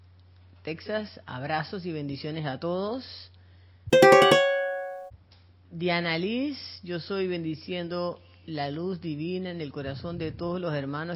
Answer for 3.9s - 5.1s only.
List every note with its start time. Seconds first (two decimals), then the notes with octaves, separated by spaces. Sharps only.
3.93 C5
4.02 G4
4.12 C#5
4.22 F#5
4.31 C#5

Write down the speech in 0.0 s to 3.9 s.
Texas. Abrazos y bendiciones a todos.